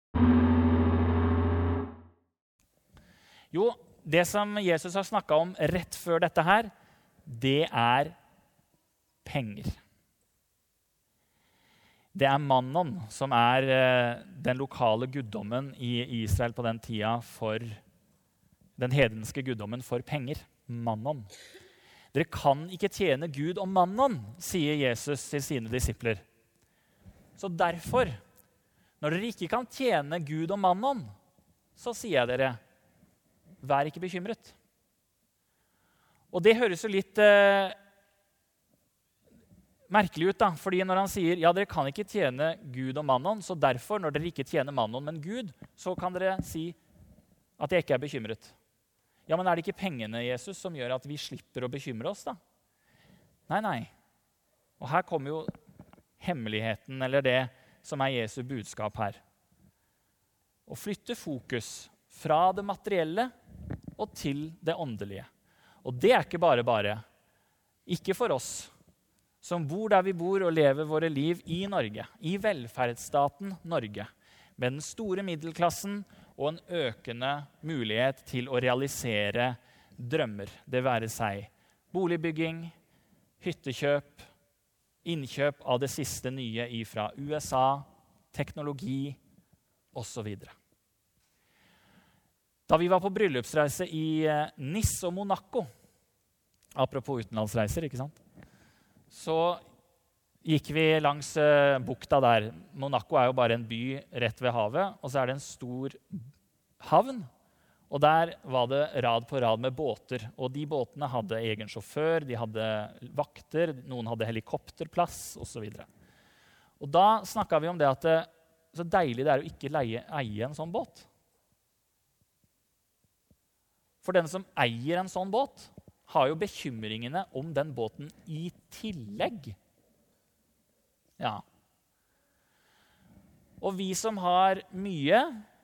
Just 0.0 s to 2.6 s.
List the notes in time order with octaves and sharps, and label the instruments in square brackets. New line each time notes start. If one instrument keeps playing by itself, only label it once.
[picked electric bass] F2 A#3 B3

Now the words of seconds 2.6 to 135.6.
Jo, det som Jesus har snakka om rett før dette her, det er penger. Det er mannen som er eh, den lokale guddommen i Israel på den tida for den hedenske guddommen for penger mammon. Dere kan ikke tjene Gud og mammon, sier Jesus til sine disipler. Så derfor, når dere ikke kan tjene Gud og mammon, så sier jeg dere, vær ikke bekymret. Og det høres jo litt eh, merkelig ut, da, fordi når han sier ja, dere kan ikke tjene Gud og mammon, så derfor, når dere ikke tjener mammon, men Gud, så kan dere si at jeg ikke er bekymret. Ja, men er det ikke pengene Jesus, som gjør at vi slipper å bekymre oss? da? Nei, nei. Og her kommer jo hemmeligheten, eller det som er Jesu budskap her. Å flytte fokus fra det materielle og til det åndelige. Og det er ikke bare bare. Ikke for oss som bor der vi bor og lever våre liv i Norge, i velferdsstaten Norge, med den store middelklassen og en økende mulighet til å realisere drømmer. Det være seg boligbygging, hyttekjøp, innkjøp av det siste nye fra USA, teknologi osv. Da vi var på bryllupsreise i eh, Nis og Monaco Apropos utenlandsreiser, ikke sant? Så gikk vi langs uh, bukta der. Monaco er jo bare en by rett ved havet. Og så er det en stor havn. Og der var det rad på rad med båter. Og de båtene hadde egen sjåfør, de hadde vakter, noen hadde helikopterplass osv. Og, og da snakka vi om det at det, så deilig det er å ikke leie, eie en sånn båt. For den som eier en sånn båt, har jo bekymringene om den båten i tillegg. Ja. Og vi som har mye,